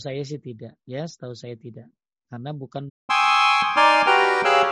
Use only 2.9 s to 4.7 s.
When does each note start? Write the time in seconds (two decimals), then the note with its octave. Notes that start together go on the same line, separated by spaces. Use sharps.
3.10 G5 G#5 C6 C#6 D#6 E6
3.77 D#4 D5 G#5 C6 D6 F6
4.07 F#4 G4 B4 G5 A#5 F6
4.45 G4 G#4 C#5 F5 E6 F#6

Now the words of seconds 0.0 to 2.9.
saya sih tidak, ya, setahu saya tidak. Karena bukan